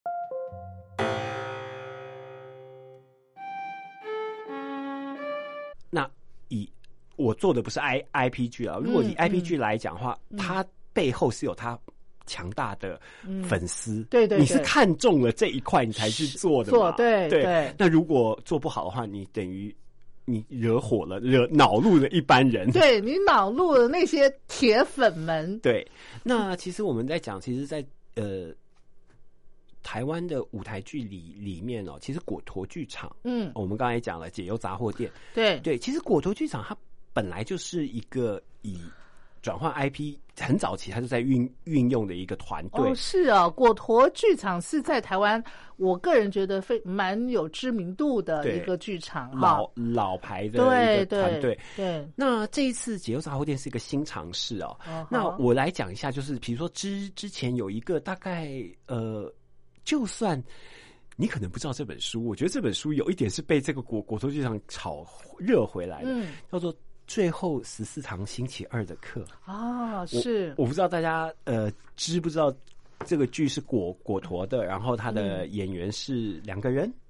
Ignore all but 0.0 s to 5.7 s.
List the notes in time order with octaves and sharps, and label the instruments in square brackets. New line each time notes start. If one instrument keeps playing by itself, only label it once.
[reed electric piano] F5
C5
F#2
[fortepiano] A1 G4 [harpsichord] C3
[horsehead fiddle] G5
A4
C#4
D5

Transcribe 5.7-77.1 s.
那以 我做的不是 I I P G 啊，如果以 I P G 来讲的话，它背后是有它 强大的粉丝。对对，你是看中了这一块，你才去做的嘛？对对。那如果做不好的话，你等于你惹火了、惹恼怒了一般人。对你恼怒了那些铁粉们。对，那其实我们在讲，其实，在呃。台湾的舞台剧里里面哦，其实果陀剧场，嗯，我们刚才讲了解忧杂货店，对对，其实果陀剧场它本来就是一个以 转换 IP 很早期，它就在运运用的一个团队。哦，是啊，果陀剧场是在台湾，我个人觉得非蛮有知名度的一个剧场，老老牌的一个团队。对，那这一次解忧杂货店是一个新尝试哦。那我来讲一下，就是比如说之之前有一个大概呃。就算你可能不知道这本书，我觉得这本书有一点是被这个国国托剧场炒热回来的，叫做《最后十四堂星期二的课》啊。是我不知道大家呃知不知道这个剧是果果陀的，然后他的演员是两个人，